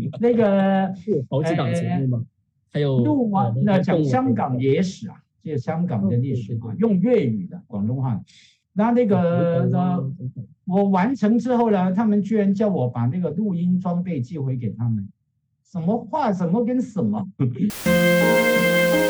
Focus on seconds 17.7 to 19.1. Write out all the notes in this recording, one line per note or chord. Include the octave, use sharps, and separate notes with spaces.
F3 C5
A#3 D#4 G#4
F3
D#4 G#4